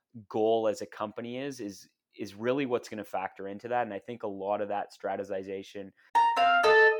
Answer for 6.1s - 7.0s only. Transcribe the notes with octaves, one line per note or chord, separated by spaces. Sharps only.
A#5
C4 F5
A4 D#5